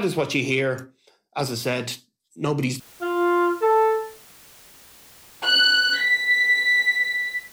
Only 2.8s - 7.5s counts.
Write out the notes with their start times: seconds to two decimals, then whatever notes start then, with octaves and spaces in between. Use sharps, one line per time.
3.02 F4
3.62 A4
5.43 F#6
6.02 B6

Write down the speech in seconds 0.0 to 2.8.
is what you hear. As I said, nobody's